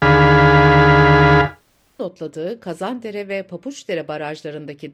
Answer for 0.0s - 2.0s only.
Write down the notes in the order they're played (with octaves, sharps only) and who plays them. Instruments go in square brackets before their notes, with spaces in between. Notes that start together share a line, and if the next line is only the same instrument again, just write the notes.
[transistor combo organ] D#2 D3 G#4 F5 B5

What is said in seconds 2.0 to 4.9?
otladığı Kazandere ve Papuçdere barajlarındaki